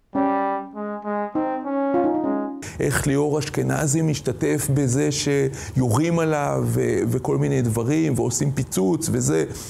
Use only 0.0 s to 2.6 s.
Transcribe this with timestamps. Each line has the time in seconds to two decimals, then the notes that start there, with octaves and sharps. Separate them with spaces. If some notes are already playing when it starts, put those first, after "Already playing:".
0.15 G3 C#4
0.75 G#3
1.04 G#3
1.35 C4 D#4
1.65 C#4
1.94 F4
2.04 D#4
2.14 D#4
2.24 G#3 C#4